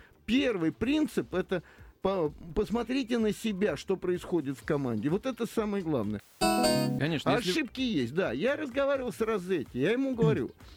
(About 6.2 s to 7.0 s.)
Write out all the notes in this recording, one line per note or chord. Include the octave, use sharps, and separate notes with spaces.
G#3 E4 F#4
B3
D#4 F4
C#3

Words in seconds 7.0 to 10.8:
Конечно. А если... Ошибки есть, да. Я разговаривал с Розетти, я ему говорю,